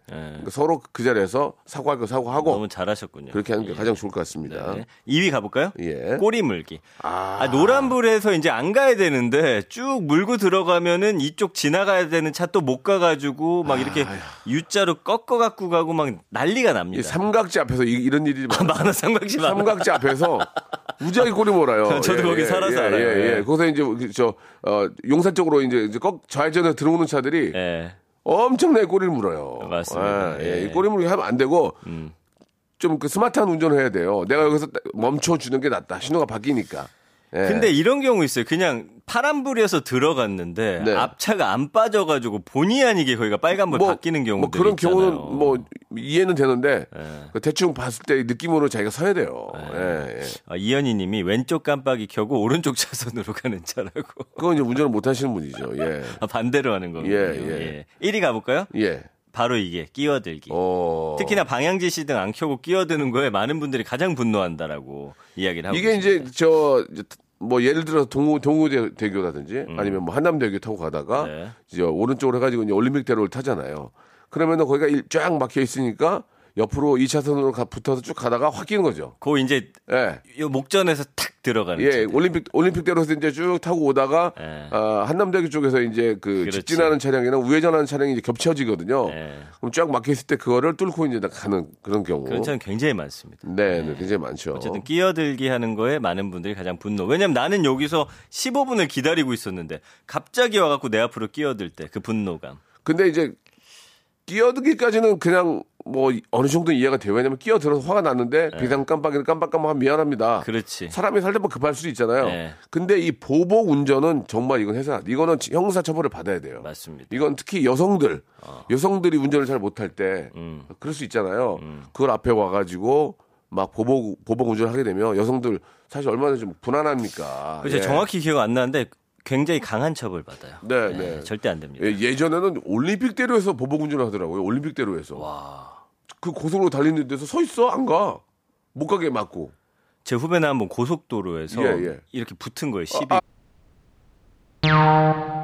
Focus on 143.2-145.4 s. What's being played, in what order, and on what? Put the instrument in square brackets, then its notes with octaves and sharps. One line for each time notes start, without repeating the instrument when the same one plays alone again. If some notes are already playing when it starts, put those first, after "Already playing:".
[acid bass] D#3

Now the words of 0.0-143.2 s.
그러니까 서로 그 자리에서 사과할 거 사과하고 너무 잘하셨군요. 그렇게 하는 게 예. 가장 좋을 것 같습니다. 네. 2위 가볼까요? 예. 꼬리 물기. 아. 아, 노란불에서 이제 안 가야 되는데 쭉 물고 들어가면은 이쪽 지나가야 되는 차 또 못 가가지고 막 이렇게 U자로 꺾어 갖고 가고 막 난리가 이 납니다. 삼각지 앞에서 이, 런 일이 많아요. 만화 삼각지 많아. 삼각지 앞에서 무지하게 꼬리 몰아요. 저도 거기 살아서 예, 알아요. 예, 예. 예. 거기서 이제 그저 어, 용산 쪽으로 이제 이제 꺾 좌회전에 들어오는 차들이 예. 엄청나게 꼬리를 물어요. 맞습니다. 예, 예. 예. 음. 이 꼬리 물기 하면 안 되고 좀그 스마트한 운전을 해야 돼요. 내가 여기서 멈춰 주는 게 낫다. 신호가 바뀌니까. 예. 근데 이런 경우 있어요. 그냥 파란불이어서 들어갔는데 네. 앞차가 안 빠져가지고 본의 아니게 거기가 빨간불 바뀌는 경우도 뭐 그런 있잖아요. 경우는 뭐 이해는 되는데 예. 그 대충 봤을 때 느낌으로 자기가 서야 돼요. 예, 예. 아, 이현희님이 왼쪽 깜빡이 켜고 오른쪽 차선으로 가는 차라고 그건 이제 운전을 못 하시는 분이죠. 예. 아, 반대로 하는 거군요. 예, 예. 1위 가볼까요? 예. 바로 이게 끼어들기. 어. 특히나 방향 지시 등 안 켜고 끼어드는 거에 많은 분들이 가장 분노한다라고 이야기를 하고 이게 계십니다. 이제 저 뭐 예를 들어 동우 동우대교라든지 아니면 뭐 한남대교 타고 가다가 음. 네. 이제 오른쪽으로 해가지고 이제 올림픽대로를 타잖아요. 그러면은 거기가 일- 쫙 막혀 있으니까 옆으로 2차선으로 가, 붙어서 쭉 가다가 확 끼는 거죠. 그 이제 예. 요 목전에서 탁 들어가는 예, 차들. 올림픽 올림픽대로에서 이제 쭉 타고 오다가 예. 아, 한남대교 쪽에서 이제 그 그렇지. 직진하는 차량이랑 우회전하는 차량이 이제 겹쳐지거든요. 예. 그럼 쫙 막혀 있을 때 그거를 뚫고 이제 가는 그런 경우. 그런 차는 굉장히 많습니다. 네, 네, 굉장히 많죠. 어쨌든 끼어들기 하는 거에 많은 분들이 가장 분노. 왜냐면 나는 여기서 15분을 기다리고 있었는데 갑자기 와갖고 내 앞으로 끼어들 때 그 분노감. 근데 이제 끼어들기까지는 그냥 뭐 어느 정도 이해가 돼요. 왜냐면 끼어들어서 화가 났는데 비상 깜빡이를 깜빡깜빡하면 미안합니다. 네. 그렇지. 사람이 살 때 뭐 급할 수도 있잖아요. 네. 근데 이 보복 운전은 정말 이건 해서 이거는 형사 처벌을 받아야 돼요. 맞습니다. 이건 특히 여성들, 여성들이 운전을 잘 못할 때 음. 그럴 수 있잖아요. 그걸 앞에 와가지고 막 보복 보복 운전을 하게 되면 여성들 사실 얼마나 좀 불안합니까? 그렇죠. 예. 정확히 기억 안 나는데 굉장히 강한 처벌 받아요. 네, 네. 절대 안 됩니다. 예, 예전에는 올림픽 대로에서 보복 운전을 하더라고요. 올림픽 대로에서. 그 고속으로 달리는 데서 서 있어 안 가. 못 가게 막고. 제 후배는 한번 고속도로에서 예, 예. 이렇게 붙은 거예요. 시비가.